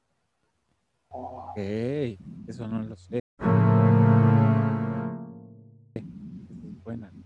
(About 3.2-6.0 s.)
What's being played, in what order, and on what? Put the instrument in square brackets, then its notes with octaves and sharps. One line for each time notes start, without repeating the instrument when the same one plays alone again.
[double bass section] A2 C#3 F3 A3 A#3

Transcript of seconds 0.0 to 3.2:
Ok. Eso no lo sé.